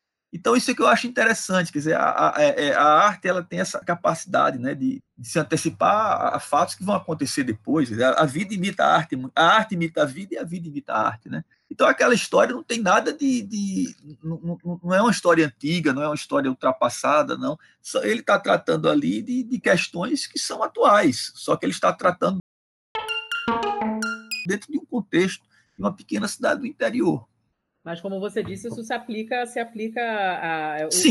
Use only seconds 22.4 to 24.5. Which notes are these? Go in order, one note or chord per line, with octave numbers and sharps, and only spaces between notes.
A4
F6
F6
A#3
G#4
A3
F6
D#7